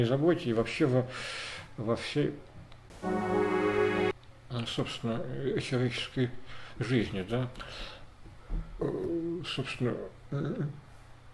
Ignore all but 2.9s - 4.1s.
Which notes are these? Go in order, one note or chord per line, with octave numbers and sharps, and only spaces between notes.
G#2 F#3 F#4
G#4
G#4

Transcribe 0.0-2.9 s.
заботе и вообще во, во всей,